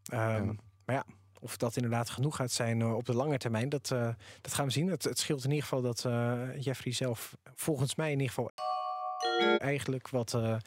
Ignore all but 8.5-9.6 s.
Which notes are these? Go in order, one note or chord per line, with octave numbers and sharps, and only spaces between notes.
D#5 F#5 C#6 D6
F4 A#4 F#5
G3 A3 F4 G#4 D5